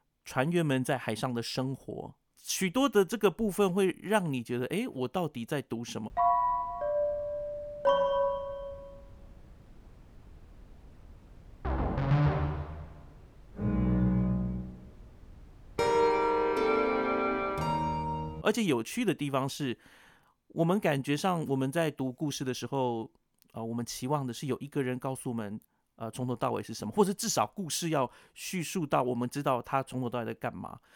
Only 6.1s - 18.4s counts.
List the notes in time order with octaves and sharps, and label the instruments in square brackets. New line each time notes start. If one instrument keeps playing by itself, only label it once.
[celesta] F5 B5 C#6
D5
[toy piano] C#5 B5 C#6
[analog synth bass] C2
F#1
C#3
D3
D#2
[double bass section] B1 A#2 G#3
[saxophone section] G#2 C3 G3 [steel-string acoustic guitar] A#4
[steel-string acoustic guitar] A#3 C4 A4
D#2 A#5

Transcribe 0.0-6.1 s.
船员们在海上的生活，许多的这个部分会让你觉得，哎，我到底在读什么？